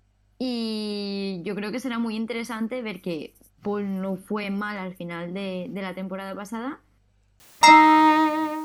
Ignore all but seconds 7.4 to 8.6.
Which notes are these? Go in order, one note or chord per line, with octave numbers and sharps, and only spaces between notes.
D#4 A#5 E6 C7